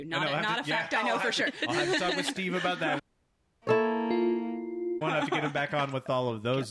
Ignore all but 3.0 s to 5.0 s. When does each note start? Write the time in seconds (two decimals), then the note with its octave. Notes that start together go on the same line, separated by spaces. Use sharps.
3.67 A#3 E4 A4 C#5
4.11 F4